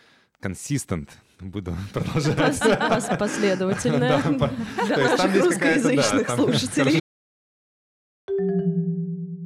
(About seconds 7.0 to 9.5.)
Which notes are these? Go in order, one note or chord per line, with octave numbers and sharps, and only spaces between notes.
G4
F#3
F3
E3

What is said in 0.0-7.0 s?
consistent, буду продолжать. Последовательно. Для наших русскоязычных слушателей.